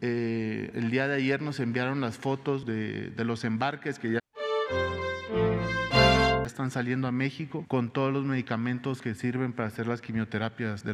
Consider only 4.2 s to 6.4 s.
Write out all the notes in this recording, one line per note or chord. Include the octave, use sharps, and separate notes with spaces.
A4 D5
F2 C3 G3 C5
C5
A1 A2 F3 A3
C5
C2 C3 A3 C5 F5